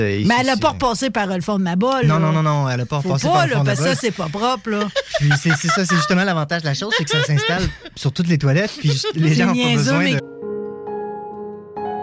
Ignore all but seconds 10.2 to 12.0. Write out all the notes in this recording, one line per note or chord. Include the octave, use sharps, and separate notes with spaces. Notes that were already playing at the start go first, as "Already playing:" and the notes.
Already playing: C#3 A#4
G#3
G#3 G#5
G#3
G#3 G#5
F#5